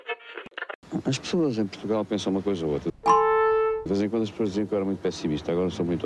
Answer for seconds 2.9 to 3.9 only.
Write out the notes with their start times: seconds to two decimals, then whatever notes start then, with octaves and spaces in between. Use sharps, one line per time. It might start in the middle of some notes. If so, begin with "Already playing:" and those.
3.06 A4 G#5 B5 C6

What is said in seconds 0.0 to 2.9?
As pessoas em Portugal pensam uma coisa ou outra.